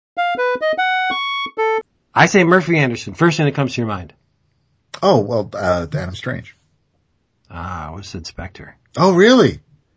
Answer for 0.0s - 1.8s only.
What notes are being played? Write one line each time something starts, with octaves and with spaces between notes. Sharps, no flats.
F5
B4
D#5
F#5
C#6
A4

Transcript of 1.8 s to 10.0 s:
I say Murphy Anderson. First thing that comes to your mind. Oh, well, uh, Adam Strange. Ah, I have said Spectre. Oh really?